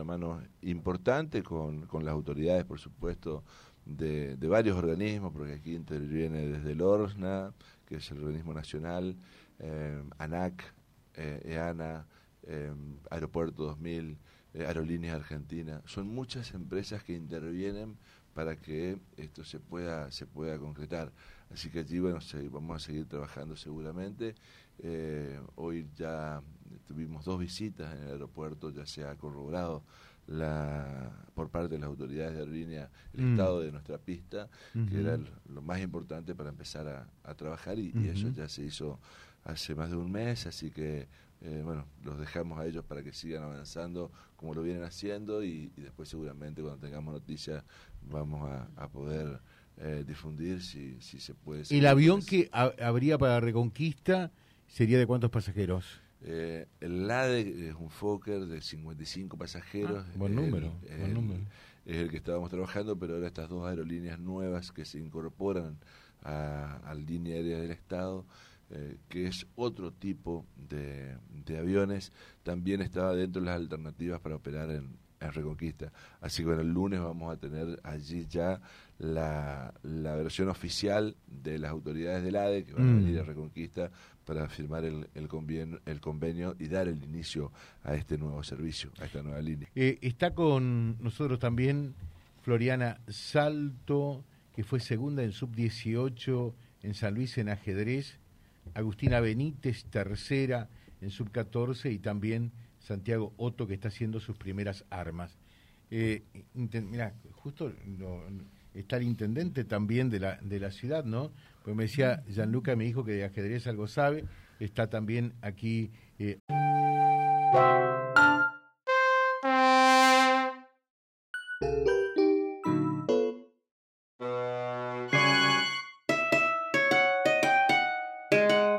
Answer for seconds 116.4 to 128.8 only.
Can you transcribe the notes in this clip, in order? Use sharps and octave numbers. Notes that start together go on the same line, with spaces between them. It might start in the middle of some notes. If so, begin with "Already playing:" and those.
D3 G5
C3 F#4 C5 E5
D4 F6
C5
C4
F#6
B1 C#3 G#4 A4 F5
G4 A#4 B4 G6
D#4 G4
A#2 D3 F#3 D#4 B5 E6
B3 F4 A4 B4 C#5
B2
F#2 C#3 G3 D5 G#5 C#6 F#6 C7
E5
E5
C#5
F#5
D#5
G5
F#5
G#3
F#5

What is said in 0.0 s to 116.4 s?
mano importante con, con las autoridades, por supuesto, de, varios organismos, porque aquí interviene desde el ORSNA, que es el organismo nacional, eh, ANAC, eh, EANA, eh, Aeropuerto 2000, eh, Aerolíneas Argentinas. Son muchas empresas que intervienen para que esto se pueda se pueda concretar. Así que allí bueno vamos a seguir trabajando seguramente. Eh, hoy ya tuvimos dos visitas en el aeropuerto, ya se ha corroborado la por parte de las autoridades de aerolínea el mm. estado de nuestra pista, que era lo más importante para empezar a, trabajar y, eso ya se hizo hace más de un mes, así que eh, bueno, los dejamos a ellos para que sigan avanzando como lo vienen haciendo y, después seguramente cuando tengamos noticias vamos a, poder eh, difundir si, si se puede. ¿El avión que habría para Reconquista sería de cuántos pasajeros? Eh, el LADE es un Fokker de 55 pasajeros. Ah, buen número, buen número. Es el que estábamos trabajando, pero ahora estas dos aerolíneas nuevas que se incorporan a, a línea aérea del Estado eh, que es otro tipo de, aviones, también estaba dentro de las alternativas para operar en, Reconquista. Así que bueno, el lunes vamos a tener allí ya la, versión oficial de las autoridades del ADE que van a mm. venir a Reconquista para firmar el, el, convenio, el convenio y dar el inicio a este nuevo servicio, a esta nueva línea. Eh, está con nosotros también Floriana Salto, que fue segunda en sub-18 en San Luis en ajedrez Agustina Benítez, tercera en sub-14, y también Santiago Otto, que está haciendo sus primeras armas. Eh, mira, justo está el intendente también de la, de la ciudad, ¿no? Pues me decía, Gianluca me dijo que de ajedrez algo sabe, está también aquí eh,